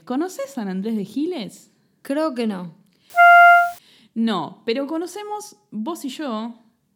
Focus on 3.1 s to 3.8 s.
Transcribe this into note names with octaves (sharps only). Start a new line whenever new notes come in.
F5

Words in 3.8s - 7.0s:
No, pero conocemos, vos y yo,